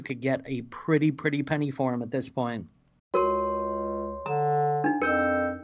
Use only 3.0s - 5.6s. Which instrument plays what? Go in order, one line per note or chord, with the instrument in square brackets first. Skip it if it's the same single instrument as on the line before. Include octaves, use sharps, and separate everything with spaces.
[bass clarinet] C#2 [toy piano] F#4 A#4 [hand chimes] C#5 C6
[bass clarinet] D3 [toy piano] A#5
[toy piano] D4 D#4
[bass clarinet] F2 [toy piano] A#4 [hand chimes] E6 G6 C#7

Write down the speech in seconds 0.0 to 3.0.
could get a pretty, pretty penny for him at this point.